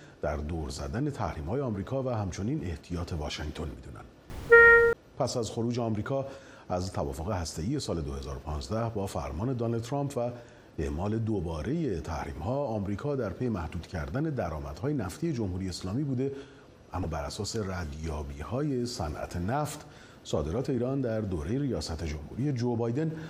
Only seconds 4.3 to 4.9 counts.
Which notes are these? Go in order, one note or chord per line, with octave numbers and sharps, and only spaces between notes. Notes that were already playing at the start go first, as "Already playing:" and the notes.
A#4